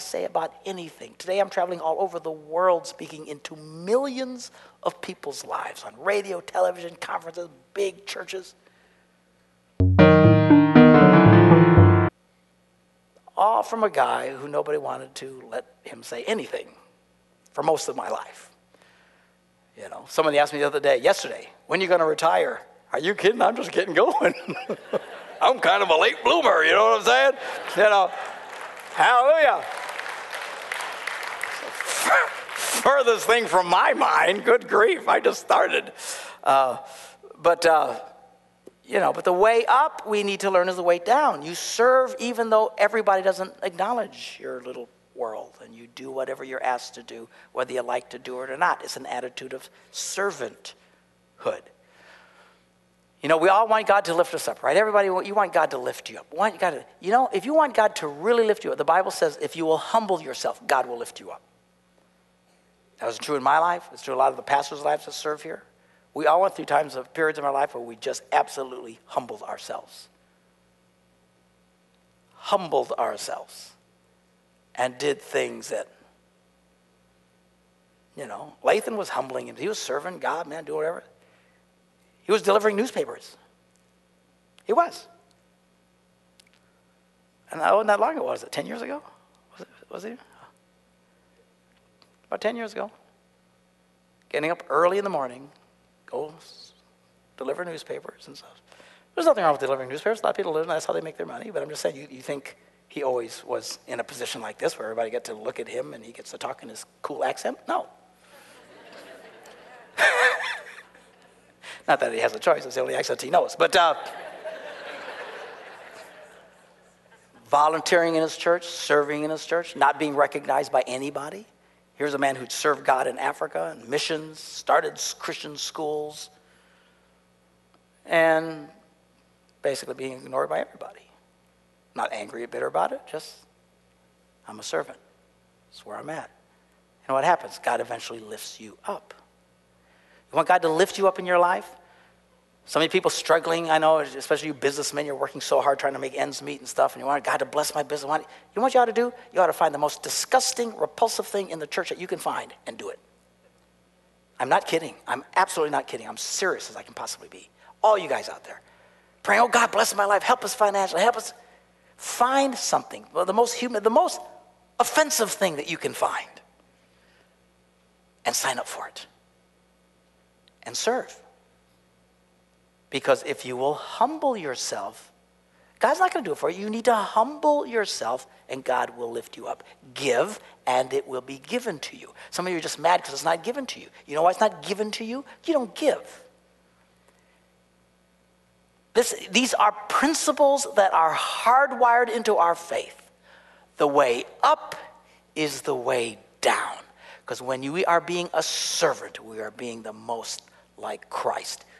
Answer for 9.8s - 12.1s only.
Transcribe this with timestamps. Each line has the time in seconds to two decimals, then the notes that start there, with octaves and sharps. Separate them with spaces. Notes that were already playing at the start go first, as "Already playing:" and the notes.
Already playing: F#2
9.99 D#3 F#3
10.24 A2
10.50 D4
10.75 D#3 B3
10.94 D3
11.01 F#3
11.13 E3
11.26 A2
11.33 F3
11.51 E3
11.77 G2